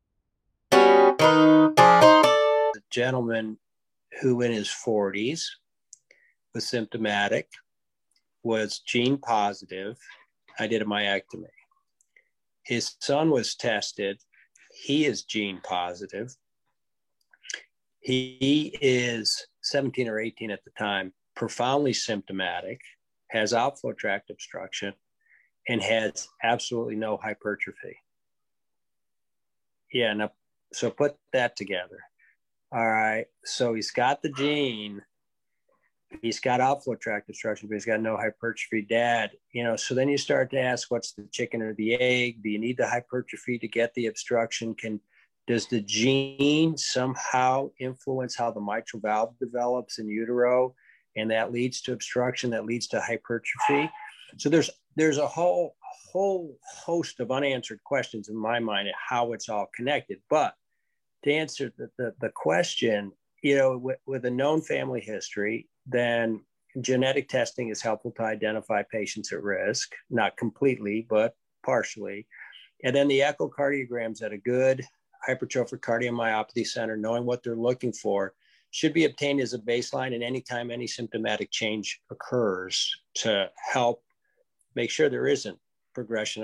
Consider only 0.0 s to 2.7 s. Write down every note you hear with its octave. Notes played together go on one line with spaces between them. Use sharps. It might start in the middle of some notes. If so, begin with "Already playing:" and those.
G3 B3 C#4 F#4
D#3 D#4 B4
F3 D4 G#4
D#4 C5
A4 D5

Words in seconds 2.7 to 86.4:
a gentleman who in his 40s was symptomatic, was gene positive. I did a myectomy. His son was tested. He is gene positive. He is 17 or 18 at the time, profoundly symptomatic, has outflow tract obstruction, and has absolutely no hypertrophy. Yeah, now, so put that together. All right, so he's got the gene, he's got outflow tract obstruction, but he's got no hypertrophy. Dad, you know, so then you start to ask, what's the chicken or the egg? Do you need the hypertrophy to get the obstruction? Can does the gene somehow influence how the mitral valve develops in utero? and that leads to obstruction, that leads to hypertrophy. So there's there's a whole whole host of unanswered questions in my mind at how it's all connected. But to answer the, the, the question, you know, with, with a known family history, then genetic testing is helpful to identify patients at risk, not completely, but partially. And then the echocardiograms at a good hypertrophic cardiomyopathy center, knowing what they're looking for, should be obtained as a baseline. And anytime any symptomatic change occurs to help make sure there isn't progression